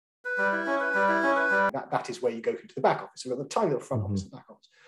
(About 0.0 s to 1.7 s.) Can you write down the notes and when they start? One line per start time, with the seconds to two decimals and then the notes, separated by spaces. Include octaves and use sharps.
0.25 B4
0.38 G3
0.52 E4
0.66 C#4
0.80 B4
0.94 G3
1.08 E4
1.23 C#4
1.36 B4
1.51 G3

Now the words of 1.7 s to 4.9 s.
That, that is where you go through to the back office. So we've got the tiny little front mm-hmm. office and back office.